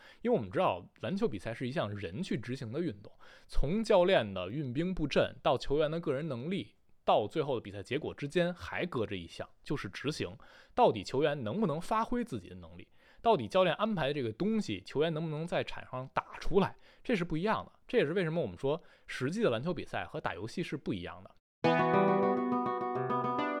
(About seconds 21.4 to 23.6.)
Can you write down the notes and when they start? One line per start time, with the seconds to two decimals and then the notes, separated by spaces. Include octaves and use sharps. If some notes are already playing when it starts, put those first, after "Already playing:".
21.64 E3 B3
21.79 F#4
21.93 G3
22.08 F#4
22.23 F#4
22.37 F#4
22.52 B3
22.66 F#4
22.81 F#4
22.95 C3
23.10 B3
23.24 B3
23.38 D4 E4